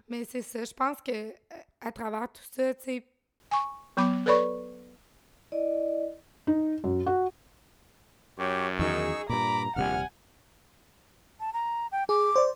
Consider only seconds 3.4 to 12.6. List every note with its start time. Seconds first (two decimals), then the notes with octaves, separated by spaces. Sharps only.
3.51 G#5 C#6
3.97 F#3 B3 B5 D6
4.26 A4 B4 C#5 D5 B5 C#6
5.52 E4 D5 D#5
6.47 D#4
6.84 F#2
7.06 F#4
8.39 F#2 G4 C#5
8.79 E2 D#3 F#3 D#4 G#4 C#6 E6
9.29 G2 A#2 A#5 B5 D6
9.76 D#1 A#1 C3 G3 F#5 G#5 F6
11.40 A5
11.54 A#5
11.92 G5
12.09 G#4 D6
12.36 C5 D5